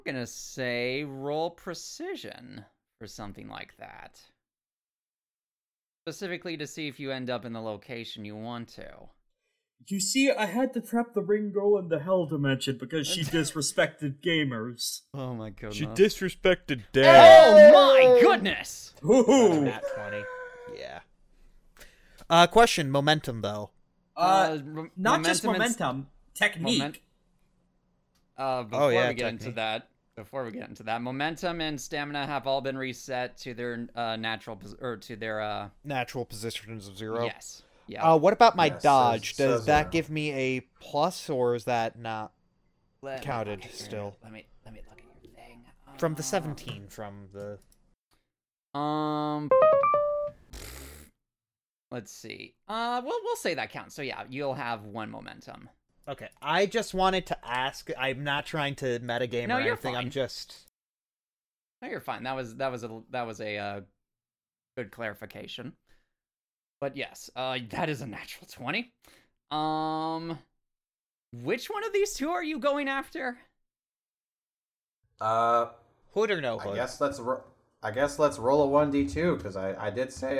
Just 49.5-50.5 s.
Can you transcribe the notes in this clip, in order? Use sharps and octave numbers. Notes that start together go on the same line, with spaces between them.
C5
D#5
C#5
D6
D5